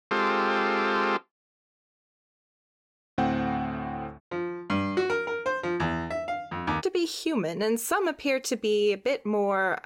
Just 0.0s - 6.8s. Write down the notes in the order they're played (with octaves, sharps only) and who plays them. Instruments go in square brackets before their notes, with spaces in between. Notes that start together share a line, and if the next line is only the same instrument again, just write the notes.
[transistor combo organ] G#3 C4 F4 G4 A4
[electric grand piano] D2 A2 C4 F#5 G5 G6
[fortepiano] F3
G2
F#4
A#4
A#4
C5
F3
E2
E5
F5
F2
D#2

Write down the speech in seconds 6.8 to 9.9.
to be human, and some appeared to be a bit more